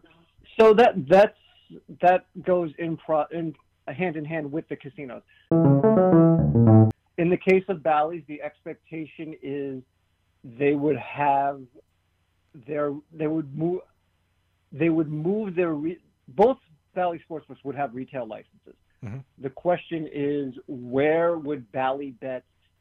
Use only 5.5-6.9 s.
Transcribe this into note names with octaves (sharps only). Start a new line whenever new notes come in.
E3
C#3
A3
F#3
E3
D2
A#2
A2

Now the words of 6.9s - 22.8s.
In the case of Bally's, the expectation is they would have their they would move they would move their re, both Bally Sportsbooks would have retail licenses. Mm-hmm. The question is where would Ballybet's